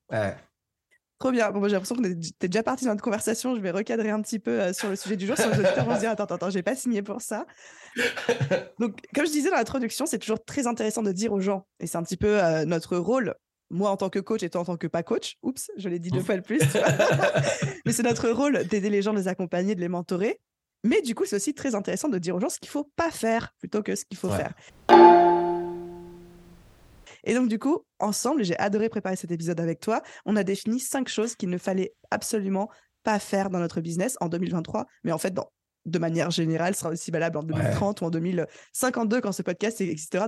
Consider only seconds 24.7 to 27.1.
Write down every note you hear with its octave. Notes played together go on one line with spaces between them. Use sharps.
F3 F4 A5